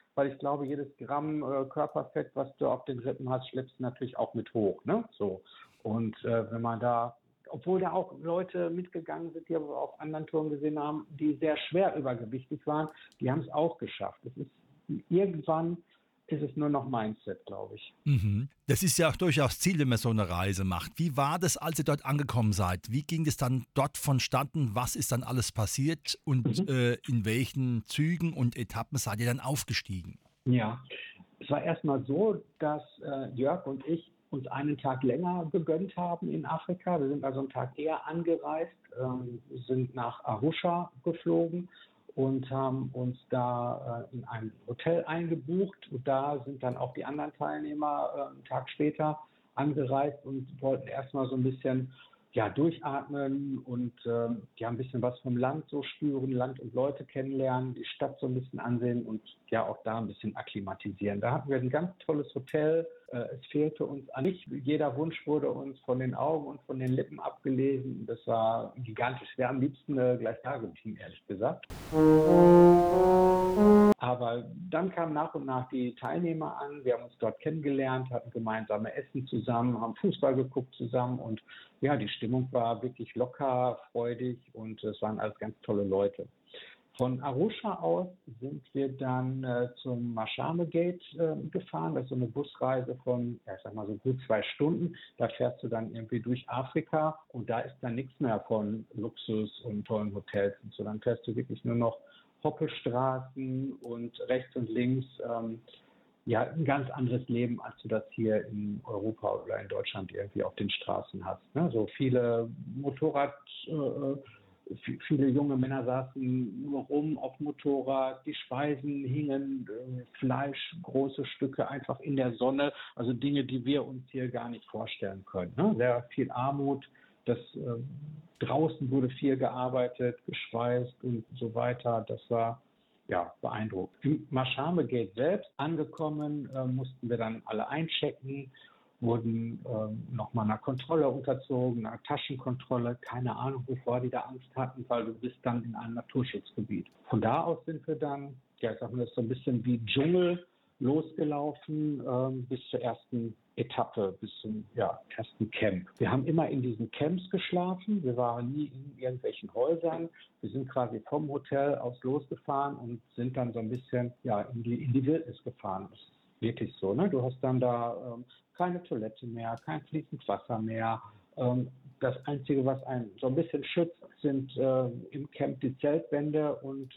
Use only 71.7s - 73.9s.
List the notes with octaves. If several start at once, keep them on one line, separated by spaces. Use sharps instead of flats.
D#3
F3
F#3
G#3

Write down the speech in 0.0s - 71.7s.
weil ich glaube, jedes Gramm äh, Körperfett, was du auf den Rippen hast, schleppst du natürlich auch mit hoch. Ne? So. Und äh, wenn man da, obwohl da auch Leute mitgegangen sind, die aber auf anderen Touren gesehen haben, die sehr schwer übergewichtig waren, die haben es auch geschafft. Es ist irgendwann ist es nur noch Mindset, glaube ich. Mhm. Das ist ja auch durchaus Ziel, wenn man so eine Reise macht. Wie war das, als ihr dort angekommen seid? Wie ging es dann dort vonstatten? Was ist dann alles passiert und mhm. äh, in welchen Zügen und Etappen seid ihr dann aufgestiegen? Ja, es war erstmal so, dass äh, Jörg und ich uns einen Tag länger gegönnt haben in Afrika. Wir sind also einen Tag eher angereist, ähm, sind nach Arusha geflogen und haben uns da äh, in ein Hotel eingebucht. Und da sind dann auch die anderen Teilnehmer äh, einen Tag später angereist und wollten erstmal so ein bisschen ja, durchatmen und äh, ja, ein bisschen was vom Land so spüren, Land und Leute kennenlernen, die Stadt so ein bisschen ansehen und ja auch da ein bisschen akklimatisieren. Da hatten wir ein ganz tolles Hotel. Äh, es fehlte uns an nicht. Jeder Wunsch wurde uns von den Augen und von den Lippen abgelesen. Das war gigantisch. Wir am liebsten äh, gleich da geblieben, ehrlich gesagt.